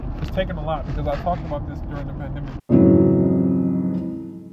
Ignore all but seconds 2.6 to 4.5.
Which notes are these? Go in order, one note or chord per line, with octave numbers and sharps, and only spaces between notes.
F2 G#2 C#3 E3 F#3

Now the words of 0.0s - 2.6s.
It's taken a lot because I talked about this during the pandemic.